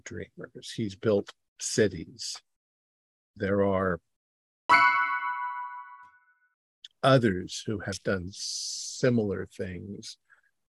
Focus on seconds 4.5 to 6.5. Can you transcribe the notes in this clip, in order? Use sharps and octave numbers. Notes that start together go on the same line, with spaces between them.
B5 C#6 E6 F#6 C7 C#7